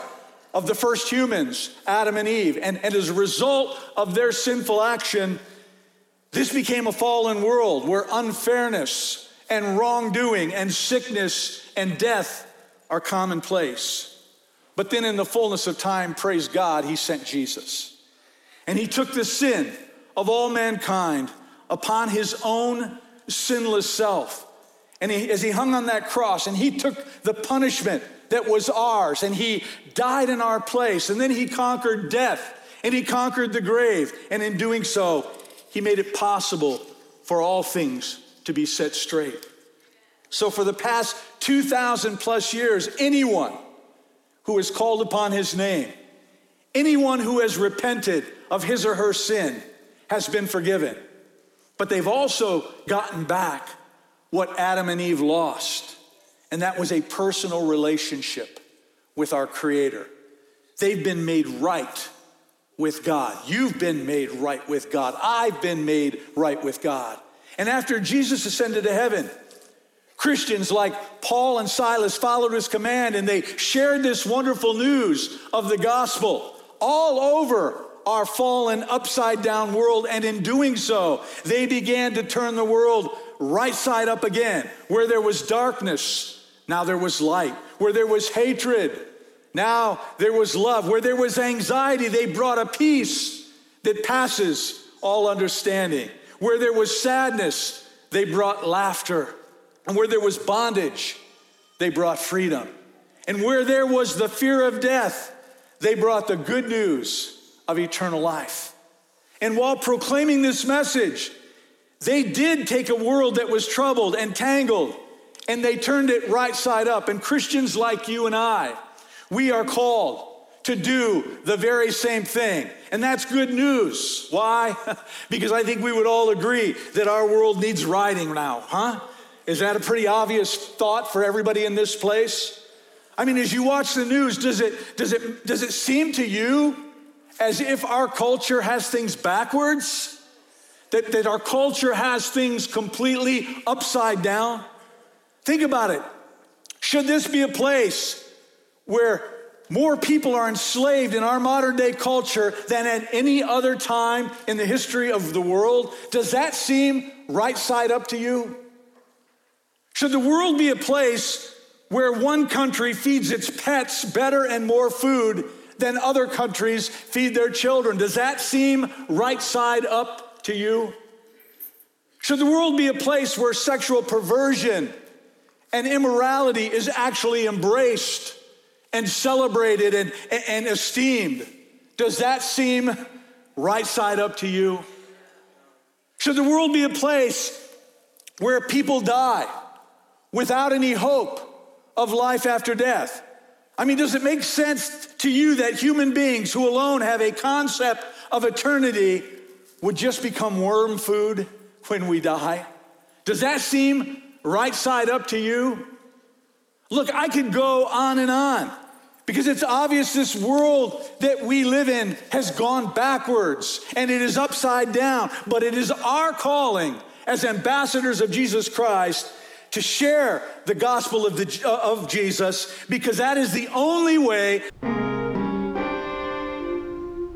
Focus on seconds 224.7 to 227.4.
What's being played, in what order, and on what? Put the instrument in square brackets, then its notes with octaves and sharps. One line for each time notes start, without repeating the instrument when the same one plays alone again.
[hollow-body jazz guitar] C3 A#3 [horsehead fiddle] G#3 A#4
[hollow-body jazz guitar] G3 [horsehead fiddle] C#4
[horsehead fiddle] D4 C5 [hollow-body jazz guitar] G4
[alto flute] F4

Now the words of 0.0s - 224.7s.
of the first humans, Adam and Eve. And, and as a result of their sinful action, this became a fallen world where unfairness and wrongdoing and sickness and death are commonplace. But then, in the fullness of time, praise God, He sent Jesus. And He took the sin of all mankind upon his own sinless self. And he, as he hung on that cross and he took the punishment that was ours and he died in our place and then he conquered death and he conquered the grave. And in doing so, he made it possible for all things to be set straight. So, for the past 2,000 plus years, anyone who has called upon his name, anyone who has repented of his or her sin, has been forgiven. But they've also gotten back what Adam and Eve lost, and that was a personal relationship with our Creator. They've been made right with God. You've been made right with God. I've been made right with God. And after Jesus ascended to heaven, Christians like Paul and Silas followed his command and they shared this wonderful news of the gospel all over our fallen, upside down world. And in doing so, they began to turn the world right side up again. Where there was darkness, now there was light. Where there was hatred, now there was love. Where there was anxiety, they brought a peace that passes all understanding. Where there was sadness, they brought laughter. And where there was bondage, they brought freedom. And where there was the fear of death, they brought the good news of eternal life. And while proclaiming this message, they did take a world that was troubled and tangled and they turned it right side up. And Christians like you and I, we are called to do the very same thing. And that's good news. Why? because I think we would all agree that our world needs righting now, huh? Is that a pretty obvious thought for everybody in this place? I mean, as you watch the news, does it, does it, does it seem to you as if our culture has things backwards, that, that our culture has things completely upside down. Think about it. Should this be a place where more people are enslaved in our modern day culture than at any other time in the history of the world? Does that seem right side up to you? Should the world be a place where one country feeds its pets better and more food than other countries feed their children. Does that seem right side up to you? Should the world be a place where sexual perversion and immorality is actually embraced and celebrated and, and esteemed? Does that seem right side up to you? Should the world be a place where people die without any hope of life after death? I mean, does it make sense to you that human beings who alone have a concept of eternity would just become worm food when we die? Does that seem right side up to you? Look, I could go on and on because it's obvious this world that we live in has gone backwards and it is upside down. But it is our calling as ambassadors of Jesus Christ to share the gospel of, the, uh, of Jesus because that is the only way